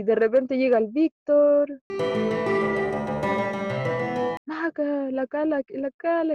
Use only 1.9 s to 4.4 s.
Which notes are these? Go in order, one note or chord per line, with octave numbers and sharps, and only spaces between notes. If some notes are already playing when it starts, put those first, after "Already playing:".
Already playing: G4
E3
A3
E3
G4
D2
D2
D2
D2
G3
G3
G3
C3
E3
B3
E3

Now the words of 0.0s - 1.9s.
de repente llega el Víctor,